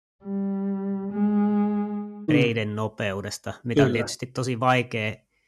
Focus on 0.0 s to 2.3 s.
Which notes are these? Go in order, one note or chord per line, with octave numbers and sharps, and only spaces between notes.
G3
G#3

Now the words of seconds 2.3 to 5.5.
reiden nopeudesta, mitä Kyllä. on tietysti tosi vaikea